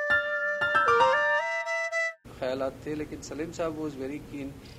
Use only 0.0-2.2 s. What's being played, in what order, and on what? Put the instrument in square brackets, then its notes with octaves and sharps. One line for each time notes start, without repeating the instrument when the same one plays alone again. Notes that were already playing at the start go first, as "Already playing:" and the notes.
Already playing: [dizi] D5
[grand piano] F6 A6
F6 A6
E6 G6
[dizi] A#4 [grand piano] D6 F6
[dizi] C5 [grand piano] A#5 D6
[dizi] D5
E5
E5
E5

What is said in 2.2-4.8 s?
ख्याल थे लेकिन सलीम साहब वॉज़ वेरी कीन